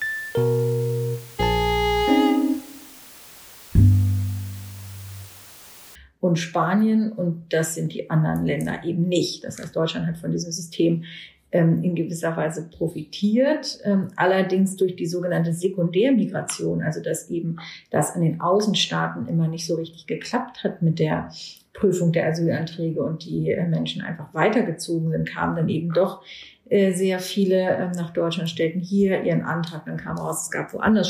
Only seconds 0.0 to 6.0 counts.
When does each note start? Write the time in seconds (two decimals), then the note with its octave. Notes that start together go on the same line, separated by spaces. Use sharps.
0.02 A6
0.35 B2 A#4
1.40 A#1 G#4 A5
2.08 C4 C#4 D#4
3.75 G2 B3